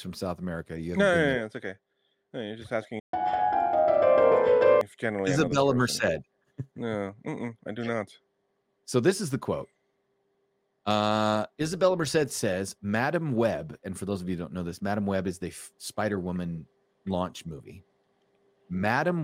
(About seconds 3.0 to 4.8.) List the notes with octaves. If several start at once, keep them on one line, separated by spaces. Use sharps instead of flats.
F#5 G#5
F#5 G#5
F5 G5
D#5 F5
D5 E5
C5 D5
A#4 C5
A4 B4
B4 C#5
C5 D5